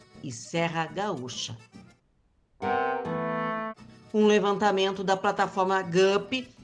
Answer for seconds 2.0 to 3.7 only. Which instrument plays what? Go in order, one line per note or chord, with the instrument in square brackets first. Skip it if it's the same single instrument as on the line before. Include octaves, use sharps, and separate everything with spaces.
[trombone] C3 [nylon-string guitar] B3 A#4 F#5
[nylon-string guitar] E3 B3 [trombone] A3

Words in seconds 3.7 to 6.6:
Um levantamento da plataforma GUP